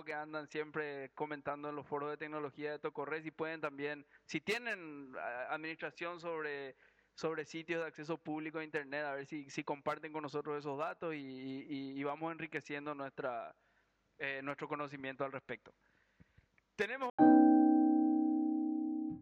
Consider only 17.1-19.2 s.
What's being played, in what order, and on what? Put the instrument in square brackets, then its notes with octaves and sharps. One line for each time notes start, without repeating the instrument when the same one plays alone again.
[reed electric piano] B3 C#4 D#4 G5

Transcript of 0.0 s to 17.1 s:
que andan siempre comentando en los foros de tecnología de Tocorre, si pueden también, si tienen ah, administración sobre, sobre sitios de acceso público a Internet, a ver si, si comparten con nosotros esos datos y, y- y vamos enriqueciendo nuestra, eh, nuestro conocimiento al respecto. Tenemos